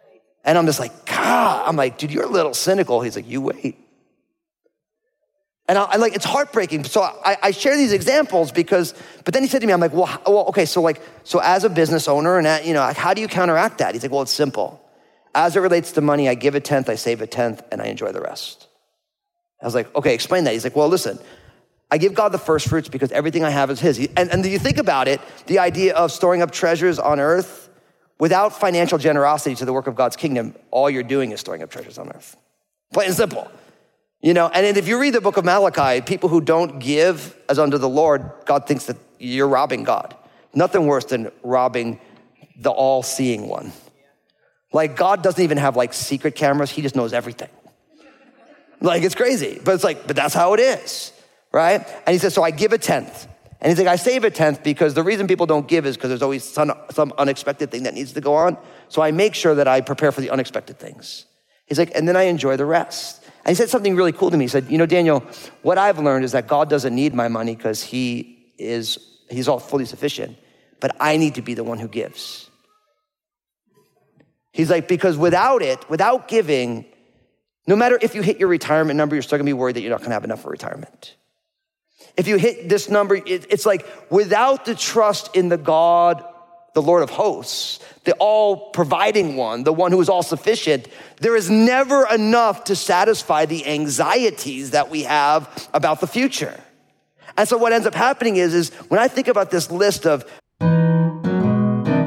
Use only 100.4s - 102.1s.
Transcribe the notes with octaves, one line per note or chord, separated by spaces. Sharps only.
E3 D#4
F#3 A#3 C#4
B2 G#3
C3 D#3 E3 G3 D4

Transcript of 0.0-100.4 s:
And I'm just like, God, I'm like, dude, you're a little cynical. He's like, you wait. And I, I like, it's heartbreaking. So I, I, share these examples because, but then he said to me, I'm like, well, well, okay, so like, so as a business owner and, at, you know, how do you counteract that? He's like, well, it's simple. As it relates to money, I give a tenth, I save a tenth, and I enjoy the rest. I was like, okay, explain that. He's like, well, listen, I give God the first fruits because everything I have is His. And, and you think about it, the idea of storing up treasures on earth, Without financial generosity to the work of God's kingdom, all you're doing is storing up treasures on earth. Plain and simple. You know, and if you read the book of Malachi, people who don't give as unto the Lord, God thinks that you're robbing God. Nothing worse than robbing the all seeing one. Like, God doesn't even have like secret cameras, He just knows everything. Like, it's crazy, but it's like, but that's how it is, right? And He says, So I give a tenth. And he's like, I save a tenth because the reason people don't give is because there's always some, some unexpected thing that needs to go on. So I make sure that I prepare for the unexpected things. He's like, and then I enjoy the rest. And he said something really cool to me. He said, You know, Daniel, what I've learned is that God doesn't need my money because he is, he's all fully sufficient. but I need to be the one who gives. He's like, because without it, without giving, no matter if you hit your retirement number, you're still gonna be worried that you're not gonna have enough for retirement. If you hit this number, it's like without the trust in the God, the Lord of hosts, the all providing one, the one who is all sufficient, there is never enough to satisfy the anxieties that we have about the future. And so what ends up happening is, is when I think about this list of,